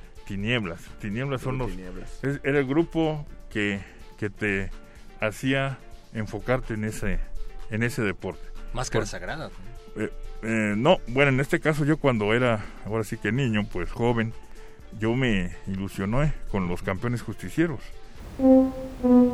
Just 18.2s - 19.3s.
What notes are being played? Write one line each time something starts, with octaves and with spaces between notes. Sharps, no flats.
C4
B3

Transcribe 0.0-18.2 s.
Tinieblas. Tinieblas son los... Tinieblas. es- era el grupo que, que te hacía enfocarte en ese, en ese deporte. máscara Por- sagrada. Eh, eh, no, bueno, en este caso yo cuando era, ahora sí que niño, pues joven, yo me ilusioné con los campeones justicieros.